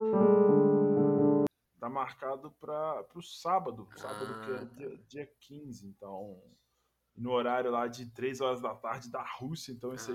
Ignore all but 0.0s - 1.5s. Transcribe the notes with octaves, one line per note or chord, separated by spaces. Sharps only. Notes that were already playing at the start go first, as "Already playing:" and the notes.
Already playing: A3
G3
G#3
D3
D3
D3